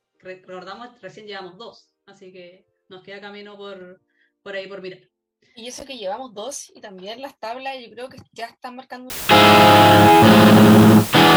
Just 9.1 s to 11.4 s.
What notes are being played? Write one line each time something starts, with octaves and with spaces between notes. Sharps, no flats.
G#2 F3 G#3 E4 G#4
A2 F3 G#3
E3 G#3 B3 D4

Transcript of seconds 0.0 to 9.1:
Re- recordamos, recién llevamos dos, así que nos queda camino por, por ahí por mirar. Y eso que llevamos dos y también las tablas, yo creo que ya están marcando